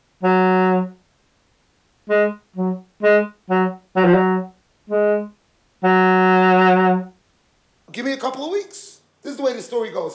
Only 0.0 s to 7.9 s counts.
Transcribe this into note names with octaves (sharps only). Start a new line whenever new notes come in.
F#3
G#3
F#3
G#3
F#3
F#3
F3
F#3
G#3
F#3